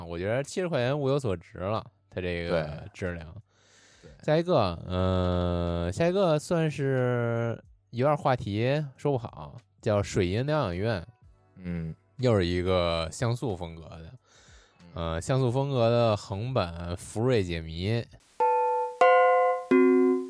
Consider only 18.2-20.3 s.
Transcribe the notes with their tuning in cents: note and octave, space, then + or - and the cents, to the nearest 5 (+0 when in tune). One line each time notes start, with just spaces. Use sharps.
B4 +0 A5 +0
C5 -40 F5 +45 C6 +0
C4 +0 F#4 -15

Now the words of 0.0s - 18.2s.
我觉得七十块钱物有所值了，它这个质量。下一个，嗯，下一个算是有点话题，说不好，叫水银疗养院。嗯，又是一个像素风格的，呃，像素风格的横版福瑞解谜。